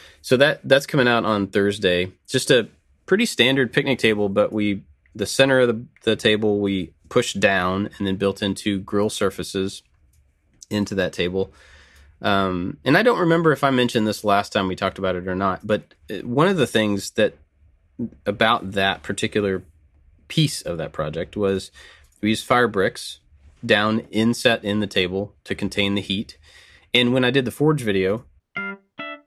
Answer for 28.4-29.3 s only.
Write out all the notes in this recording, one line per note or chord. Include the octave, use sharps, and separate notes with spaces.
G3 F5
D4 E5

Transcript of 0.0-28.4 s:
So that that's coming out on thursday. Just a pretty standard picnic table but we the center of the, the table we pushed down and then built into grill surfaces into that table. Um, and I don't remember if I mentioned this last time we talked about it or not, but uh, one of the things that about that particular piece of that project was we used fire bricks down inset in the table to contain the heat. And when I did the forge video,